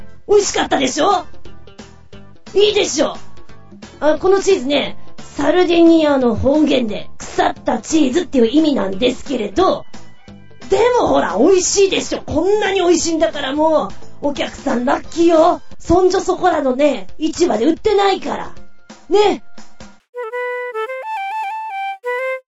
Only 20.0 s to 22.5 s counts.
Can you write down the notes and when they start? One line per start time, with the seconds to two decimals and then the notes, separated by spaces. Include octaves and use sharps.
20.15 B4
20.23 A4
20.31 B4
20.73 A4
20.87 C5
21.03 A5
21.17 G5
21.32 A5
21.44 G5
21.50 A5
21.70 G5
22.04 B4
22.19 C5